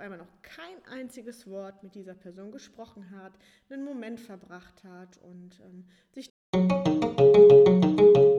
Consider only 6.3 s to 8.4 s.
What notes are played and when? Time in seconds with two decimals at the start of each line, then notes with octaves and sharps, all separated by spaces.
6.54 F#3
6.70 C#4
6.86 D#3
7.02 A#3
7.18 C#3
7.34 G#3
7.50 C#3
7.66 F#3
7.83 D#3
7.98 G#3
8.15 C#3